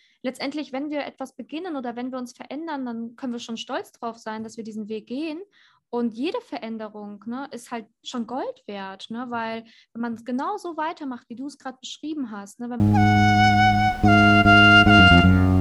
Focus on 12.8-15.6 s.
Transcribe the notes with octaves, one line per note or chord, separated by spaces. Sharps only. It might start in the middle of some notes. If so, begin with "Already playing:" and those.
Already playing: G#2
G#5
F#5
G#2 F5 F#5
G#2 F5
G#2 F5 F#5
F#2
F2
F#2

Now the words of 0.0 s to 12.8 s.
letztendlich, wenn wir etwas beginnen oder wenn wir uns verändern, dann können wir schon stolz drauf sein, dass wir diesen Weg gehen. Und jede Veränderung ne, ist halt schon Gold wert, ne? weil wenn man es genau so weitermacht, wie du es gerade beschrieben hast, ne, wenn